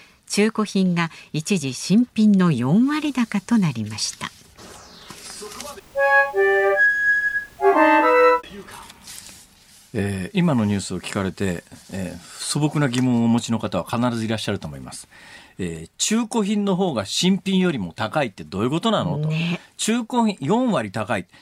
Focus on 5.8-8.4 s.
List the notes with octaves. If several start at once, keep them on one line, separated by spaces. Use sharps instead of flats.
C#5 G#5
G4 D5
G#6
G4 C#5 F5 G#5
D4 D#4 A5 C6
D#4 B4 E6